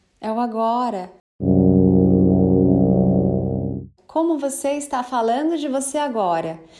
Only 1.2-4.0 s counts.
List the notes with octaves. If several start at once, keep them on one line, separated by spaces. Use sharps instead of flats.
C2 F#2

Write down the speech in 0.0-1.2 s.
é o agora.